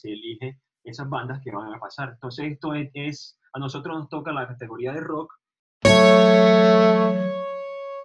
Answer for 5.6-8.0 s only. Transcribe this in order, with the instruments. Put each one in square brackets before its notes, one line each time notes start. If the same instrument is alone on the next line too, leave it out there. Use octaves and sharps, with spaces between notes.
[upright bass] E3 F#3 [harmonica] A3 [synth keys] C#5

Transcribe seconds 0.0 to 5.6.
se elige esas bandas que van a pasar. Entonces esto es, es- a nosotros nos toca la categoría de rock